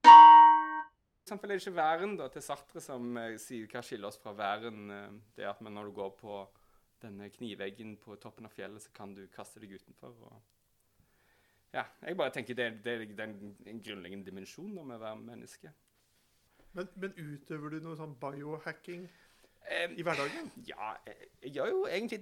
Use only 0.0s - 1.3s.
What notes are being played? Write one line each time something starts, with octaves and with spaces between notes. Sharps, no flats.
D#4 A#5 B5 C#6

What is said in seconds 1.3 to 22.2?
samtidig det ikke væren da, til Sartre som eh, sier hva skiller oss fra væren. Eh, det at når du går på denne kniveggen på toppen av fjellet, så kan du kaste deg utenfor. Og... Ja, jeg bare tenker det, det er den, en grunnleggende dimensjon med å være menneske. Men, men, utøver du noe sånn biohacking i hverdagen? Ja, jeg, gjør jo egentlig